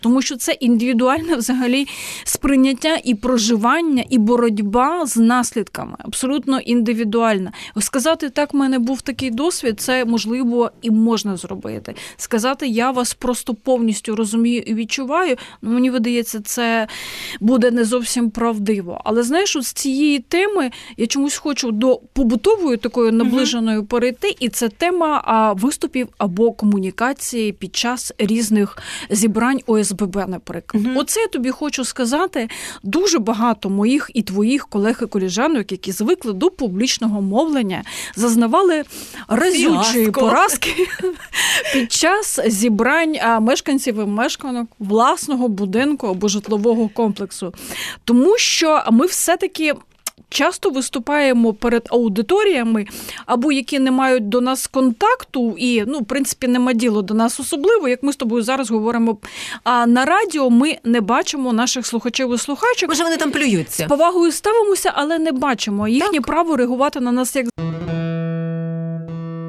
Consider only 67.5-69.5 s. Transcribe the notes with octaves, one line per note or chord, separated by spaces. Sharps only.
E3
E3
F3
E3
E3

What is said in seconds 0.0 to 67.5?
тому що це індивідуальне взагалі сприйняття і проживання, і боротьба з наслідками, абсолютно індивідуальна. Сказати так, в мене був такий досвід, це можливо і можна зробити. Сказати, я вас просто повністю розумію і відчуваю. Ну мені видається, це буде не зовсім правдиво. Але знаєш, от з цієї теми я чомусь хочу до побутової такої наближеної перейти, і це тема а, виступів або комунікації під час різних зібрань ОСББ, наприклад. Мгм. Оце я тобі хочу сказати. Дуже багато моїх і твоїх колег і коліжанок, які звикли до публічного мовлення, зазнавали разючої поразки під час зібрань мешканців і мешканок власного будинку або житлового комплексу. Тому що ми все-таки. Часто виступаємо перед аудиторіями, або які не мають до нас контакту, і ну, в принципі, нема діло до нас особливо, як ми з тобою зараз говоримо. А на радіо ми не бачимо наших слухачів і слухачок. Може, вони там плюються. З повагою ставимося, але не бачимо їхнє право реагувати на нас як